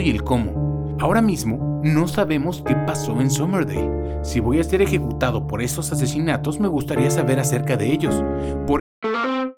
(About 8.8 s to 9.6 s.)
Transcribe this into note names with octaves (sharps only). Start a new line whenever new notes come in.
A3
A#3
C4